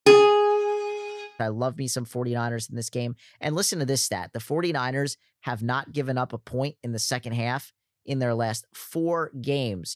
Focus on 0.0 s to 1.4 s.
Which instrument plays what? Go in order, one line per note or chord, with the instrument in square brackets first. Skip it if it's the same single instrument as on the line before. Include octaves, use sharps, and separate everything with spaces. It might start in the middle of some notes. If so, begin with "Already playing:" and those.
[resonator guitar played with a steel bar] G#4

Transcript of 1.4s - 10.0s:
I love me some 49ers in this game. And listen to this stat the 49ers have not given up a point in the second half in their last four games.